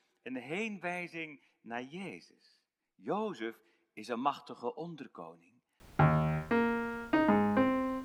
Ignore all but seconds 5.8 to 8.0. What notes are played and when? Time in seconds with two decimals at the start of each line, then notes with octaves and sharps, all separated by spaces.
5.99 D#2
6.51 A#3
7.13 D#4
7.29 G#2
7.57 C4